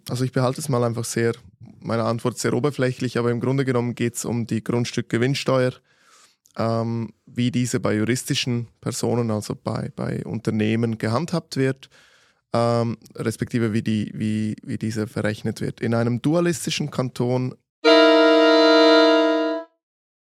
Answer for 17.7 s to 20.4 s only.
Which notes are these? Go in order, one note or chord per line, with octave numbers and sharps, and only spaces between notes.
D#4 E4 A#4 F5